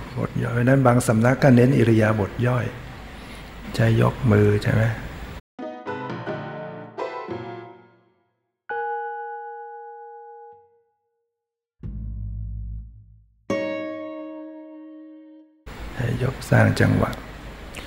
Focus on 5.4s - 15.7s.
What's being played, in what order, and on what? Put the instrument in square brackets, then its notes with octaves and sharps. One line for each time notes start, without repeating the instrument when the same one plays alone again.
[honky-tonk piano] B3 D#4
G#2 C3 B4 A5 F#6
A#1
A#1 D3 A3 D#4 G4 F#6
F#4 G4 A4 B4 C5 E5
A#2 F#3
[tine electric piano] A#4 G#5 F#6
[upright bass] A1 G#2
[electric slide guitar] D#4 [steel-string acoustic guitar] C#5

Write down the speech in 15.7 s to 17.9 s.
ยกสร้างจังหวะ